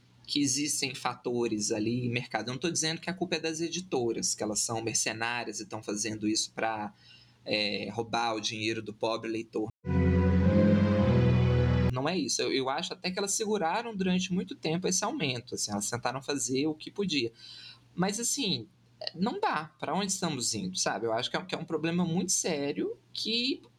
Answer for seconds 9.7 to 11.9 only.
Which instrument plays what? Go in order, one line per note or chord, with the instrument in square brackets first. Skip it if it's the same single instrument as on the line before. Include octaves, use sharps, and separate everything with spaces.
[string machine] F2 C#3 F#3 B4
G2 E3 G#3 C5
C5
E2 B2 F#3 B4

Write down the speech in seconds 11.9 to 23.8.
Não é isso. Eu, eu acho até que elas seguraram durante muito tempo esse aumento. Assim, elas tentaram fazer o que podia. Mas assim, não dá. Para onde estamos indo, sabe? Eu acho que é, que é um problema muito sério que